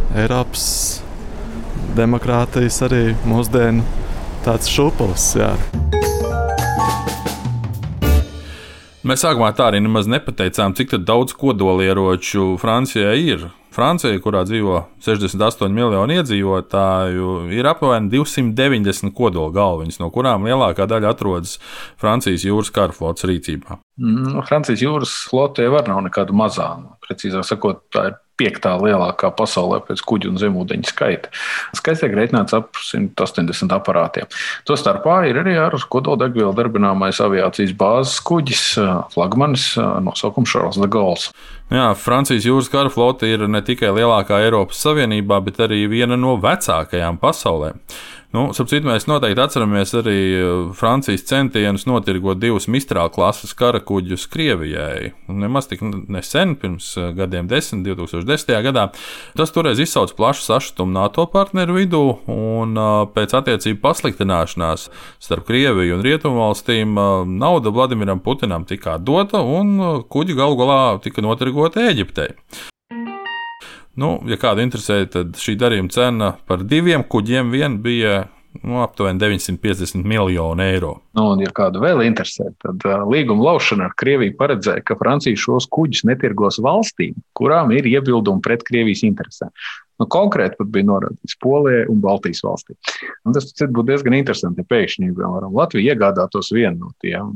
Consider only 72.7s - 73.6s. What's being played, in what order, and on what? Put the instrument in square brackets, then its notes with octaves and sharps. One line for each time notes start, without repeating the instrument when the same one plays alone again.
[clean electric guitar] A#3
G4
A#5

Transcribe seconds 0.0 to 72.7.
Eiropas demokrātijas arī mūsdienu tāds šūpulis. Jā. Mēs sākumā tā arī nemaz nepateicām, cik daudz kodolieroču Francijai ir. Francija, kurā dzīvo 68 miljoni iedzīvotāju, ir apmēram 290 kodola galviņas, no kurām lielākā daļa atrodas Francijas jūras karaflotes rīcībā. Mm, Francijas jūras flote jau nav nekāda mazā. Precīzāk sakot, tā ir piektā lielākā pasaulē pēc kuģu un zemūdeņu skaita. Skaits tiek rēķināts ap 180 aparātiem. Tostarpā ir arī ar kodoldegvielu darbināmais aviācijas bāzes kuģis, flagmanis nosaukums Šarls de Gauls. Jā, Francijas jūras kara flote ir ne tikai lielākā Eiropas Savienībā, bet arī viena no vecākajām pasaulē. Nu, Sapratu, mēs noteikti atceramies arī uh, Francijas centienus notirgot divus Mistrāla klases karakuģus Krievijai. Nemaz tik nesen, pirms uh, gadiem, 10, 2010. gadā. Tas toreiz izsauca plašu sašutumu NATO partneru vidū, un uh, pēc attiecību pasliktināšanās starp Krieviju un Rietumvalstīm nauda Vladimiram Putinam tika dota, un kuģi galu galā tika notirgoti Eģiptei.